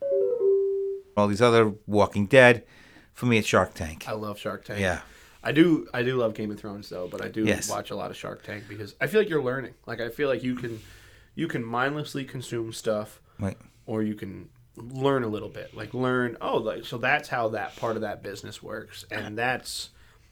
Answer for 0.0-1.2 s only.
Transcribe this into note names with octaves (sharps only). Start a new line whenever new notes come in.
C#5
G4
B4
A#4
G4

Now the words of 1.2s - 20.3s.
all these other walking dead for me it's shark tank I love Shark Tank. yeah I do I do love Game of Thrones though, but I do Yes. watch a lot of Shark Tank because I feel like you're learning. Like I feel like you can you can mindlessly consume stuff right or you can learn a little bit. Like learn, oh, like so that's how that part of that business works and that's